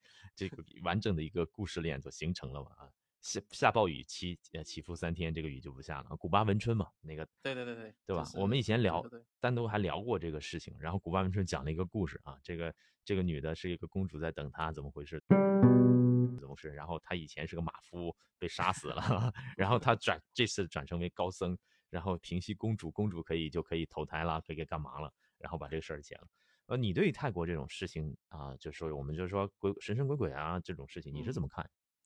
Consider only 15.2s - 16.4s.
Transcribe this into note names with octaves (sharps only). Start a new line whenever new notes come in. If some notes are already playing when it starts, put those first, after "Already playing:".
G3
B2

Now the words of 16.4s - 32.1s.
怎么回事？然后她以前是个马夫，被杀死了， 然后她转这次转成为高僧，然后平息公主，公主可以就可以投胎了，可以干嘛了？然后把这个事儿结了。呃，你对于泰国这种事情啊，就说我们就说鬼神神鬼鬼啊这种事情，你是怎么看？